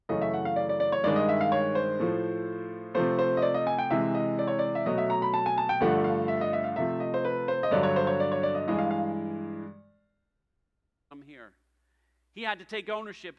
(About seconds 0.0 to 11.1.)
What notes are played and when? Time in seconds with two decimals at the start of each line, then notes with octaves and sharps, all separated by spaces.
0.09 F#2 C#3 E3 A3 D#5
0.22 E5
0.33 F#5
0.45 F5
0.56 D5
0.69 D5
0.80 D5
0.92 C#5
1.04 G2 D#3 G#3 D5
1.16 D#5
1.29 E5
1.41 F5
1.52 C#5
1.75 C5
2.00 A2 F3 A3
2.95 C3 F3 A3 C5
3.19 C5
3.37 D#5
3.42 D5
3.54 D#5
3.67 G#5
3.78 G5
3.91 C3 E3 G#3 E5
4.15 D#5
4.39 D5
4.48 C#5
4.59 D5
4.75 E5
4.86 B2 F#3 A3 D#5
4.98 E5
5.10 A#5
5.22 B5
5.34 A5
5.46 G#5
5.58 A5
5.69 G5
5.80 G2 D3 F3 A3 F#5
6.04 F5
6.28 E5
6.41 D#5
6.53 E5
6.64 F5
6.76 C3 F3 A3 E5
7.00 D#5
7.14 C5
7.25 B4
7.48 C5
7.63 D#5
7.71 G2 D3 F#3 D5
7.83 C#5
7.96 C5
8.07 C#5
8.20 D5
8.32 C#5
8.43 D5
8.55 D#5
8.67 G2 E3 G#3 D#5
8.79 F5
8.91 F5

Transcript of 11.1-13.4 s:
I'm here. He had to take ownership,